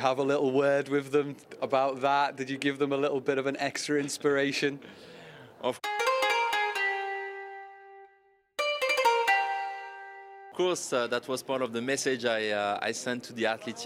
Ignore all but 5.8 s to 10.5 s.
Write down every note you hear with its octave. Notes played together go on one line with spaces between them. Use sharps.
G#4
A#4
C5
G#4
A#4
G#4
G4
D5
C5
D5
C5
A#4
G4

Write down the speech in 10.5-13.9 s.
course, uh, that was part of the message I, uh, I sent to the athletes